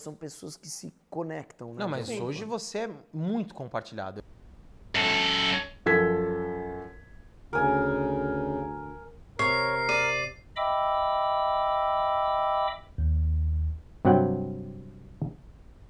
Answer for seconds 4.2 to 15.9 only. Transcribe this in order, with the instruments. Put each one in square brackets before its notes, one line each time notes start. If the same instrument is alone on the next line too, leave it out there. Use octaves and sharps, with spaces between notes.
[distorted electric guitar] F#2 A4
[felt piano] F#2 F3 A4 G#6 B6
[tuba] D2 [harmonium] C#3 [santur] A#4 G#5
[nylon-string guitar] C3 [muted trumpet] A#4 [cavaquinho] C#5 [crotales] C7
[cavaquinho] D5 [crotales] D#7
[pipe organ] D#5 E5 G5 B5 D6 E6
[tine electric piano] D#2
[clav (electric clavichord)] G2 C3 F#3 F#5 G5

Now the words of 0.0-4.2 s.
São pessoas que se conectam, né? Não, mas Sim. hoje você é muito compartilhado.